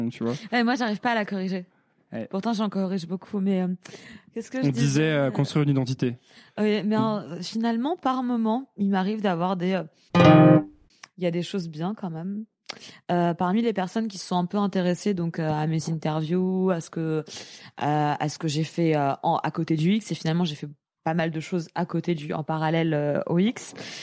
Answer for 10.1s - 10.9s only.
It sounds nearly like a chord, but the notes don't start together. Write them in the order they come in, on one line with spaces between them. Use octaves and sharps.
F3 C3 D#3